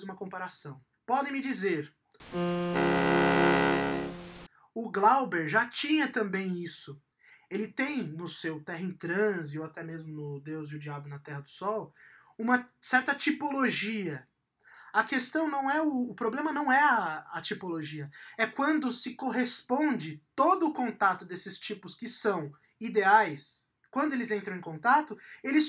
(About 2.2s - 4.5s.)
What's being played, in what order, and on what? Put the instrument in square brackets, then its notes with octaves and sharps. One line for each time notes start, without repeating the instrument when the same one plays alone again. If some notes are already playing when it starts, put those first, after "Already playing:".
[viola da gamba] F3
[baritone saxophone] C#2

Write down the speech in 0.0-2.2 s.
uma comparação. Podem me dizer,